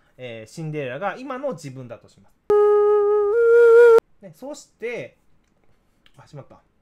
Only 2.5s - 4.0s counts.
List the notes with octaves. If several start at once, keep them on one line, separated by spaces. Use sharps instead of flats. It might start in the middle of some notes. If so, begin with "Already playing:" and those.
Already playing: G#4
A#4